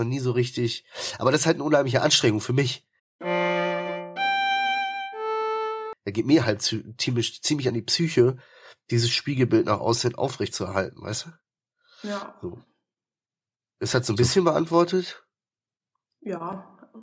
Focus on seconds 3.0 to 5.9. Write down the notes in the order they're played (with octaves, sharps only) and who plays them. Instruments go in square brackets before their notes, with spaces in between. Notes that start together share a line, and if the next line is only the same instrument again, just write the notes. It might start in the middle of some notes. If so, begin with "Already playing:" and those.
[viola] F3 D5
G5
A4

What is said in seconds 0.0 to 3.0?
noch nie so richtig. Aber das ist halt eine unheimliche Anstrengung für mich.